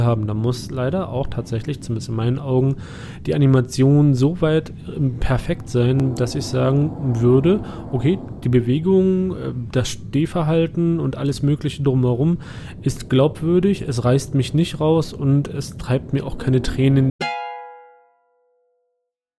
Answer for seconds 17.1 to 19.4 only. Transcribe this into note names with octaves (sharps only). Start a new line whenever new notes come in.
B4 F5 G#5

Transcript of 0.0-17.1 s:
haben, da muss leider auch tatsächlich, zumindest in meinen Augen, die Animation so weit ähm, perfekt sein, dass ich sagen würde, okay, die Bewegung, äh, das Stehverhalten und alles Mögliche drumherum ist glaubwürdig, es reißt mich nicht raus und es treibt mir auch keine Tränen in